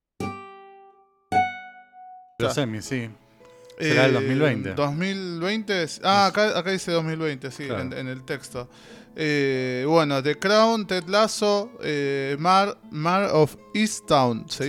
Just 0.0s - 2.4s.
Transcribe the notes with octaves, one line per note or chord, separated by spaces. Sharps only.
G4
F#5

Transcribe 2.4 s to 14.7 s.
Los semis, sí. Será el 2020. 2020. es- Ah, acá, acá dice 2020, sí, Claro. en, en el texto. Eh, bueno, The Crown, Ted Lasso, eh, Mar, Mar of Easttown, se Sí.